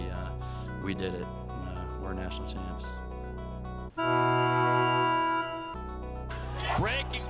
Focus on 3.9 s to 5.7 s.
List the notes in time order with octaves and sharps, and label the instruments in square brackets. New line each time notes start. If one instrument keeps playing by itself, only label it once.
[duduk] B2 [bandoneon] E4 F6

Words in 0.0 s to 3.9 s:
Uh, we did it. Uh, we're national champs.